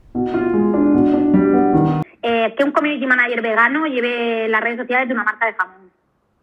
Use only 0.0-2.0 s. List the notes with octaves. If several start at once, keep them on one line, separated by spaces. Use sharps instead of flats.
B2
F4
G#3
D4
B2
D4
G3
B3
D#3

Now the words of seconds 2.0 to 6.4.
eh, que un community manager vegano lleve las redes sociales de una marca de jamón.